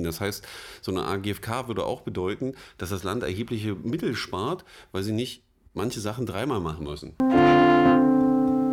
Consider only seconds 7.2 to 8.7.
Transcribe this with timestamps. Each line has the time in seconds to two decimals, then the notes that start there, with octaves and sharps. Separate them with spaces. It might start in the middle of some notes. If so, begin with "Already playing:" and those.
Already playing: C4
7.33 D3 F4
7.59 D3
7.86 C4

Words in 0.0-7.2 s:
Das heißt, so eine AGFK würde auch bedeuten, dass das Land erhebliche Mittel spart, weil sie nicht manche Sachen dreimal machen müssen.